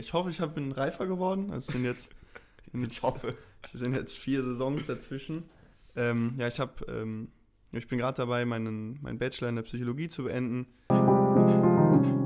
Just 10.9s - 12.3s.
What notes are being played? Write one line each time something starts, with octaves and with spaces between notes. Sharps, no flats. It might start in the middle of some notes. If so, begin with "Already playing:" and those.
Already playing: C3 F3 G3 G#3 G4
G3 G4
C3 F3 G#3
F3 F4
D#3 D#4
C3 G3 C#4